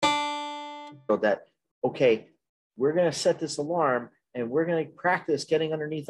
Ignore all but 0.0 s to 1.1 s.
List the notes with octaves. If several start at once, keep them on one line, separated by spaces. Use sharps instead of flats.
D4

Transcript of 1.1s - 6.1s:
old that okay, we're going to set this alarm and we're going to practice getting underneath